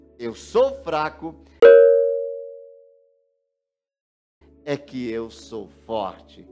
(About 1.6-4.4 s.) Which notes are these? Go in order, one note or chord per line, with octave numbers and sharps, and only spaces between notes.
A#4 C#5